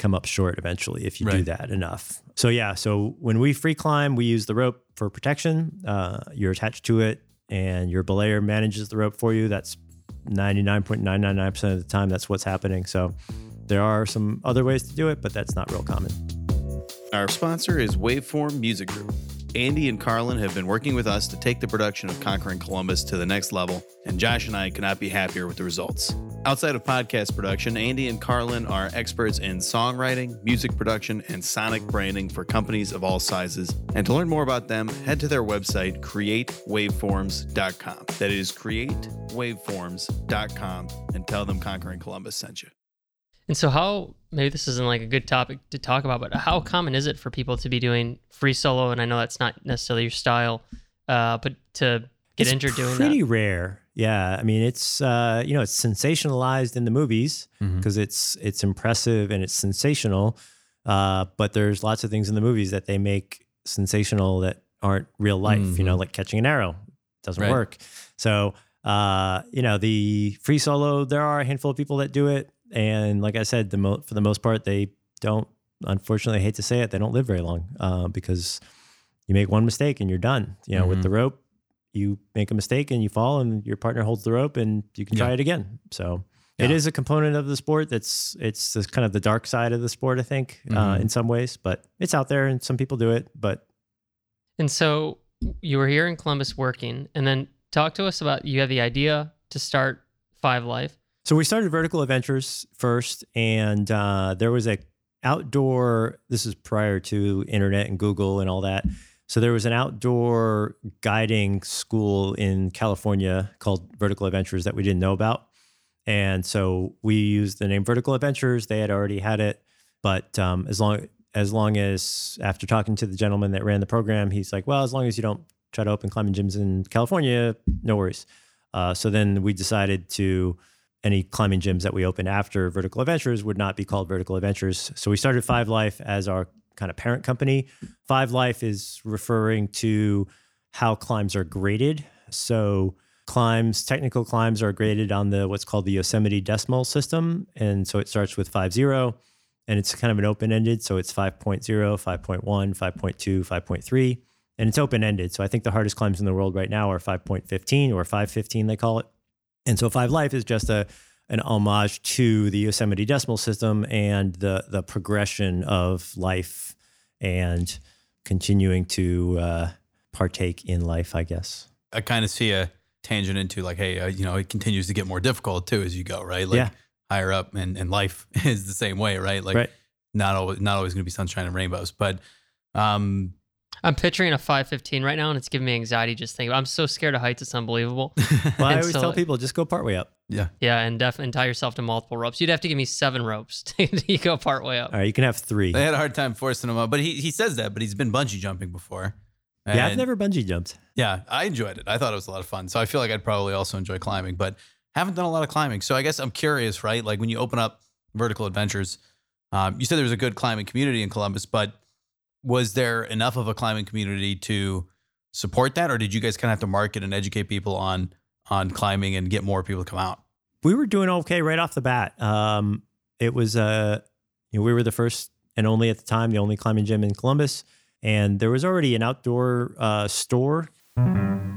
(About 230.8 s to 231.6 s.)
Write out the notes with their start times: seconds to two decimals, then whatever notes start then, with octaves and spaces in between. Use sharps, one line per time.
230.97 B2
231.06 F#3
231.15 G2